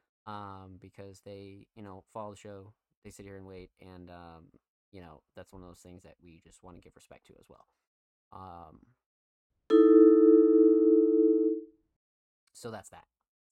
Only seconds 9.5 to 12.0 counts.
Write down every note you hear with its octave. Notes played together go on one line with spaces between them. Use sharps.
D#4 E4 A4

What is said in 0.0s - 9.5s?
Um, because they, you know, follow the show, they sit here and wait, and um, you know, that's one of those things that we just want to give respect to as well. Um,